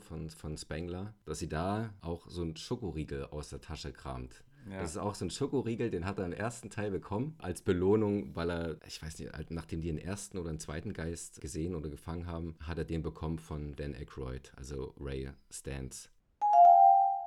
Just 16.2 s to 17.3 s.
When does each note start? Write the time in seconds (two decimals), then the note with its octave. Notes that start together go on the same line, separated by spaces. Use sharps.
16.42 G#5
16.53 F5
16.65 G5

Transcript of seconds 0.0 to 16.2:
von, von Spengler, dass sie da auch so einen Schokoriegel aus der Tasche kramt. Ja. Das ist auch so ein Schokoriegel, den hat er im ersten Teil bekommen, als Belohnung, weil er, ich weiß nicht, nachdem die den ersten oder den zweiten Geist gesehen oder gefangen haben, hat er den bekommen von Dan Aykroyd, also Ray Stantz.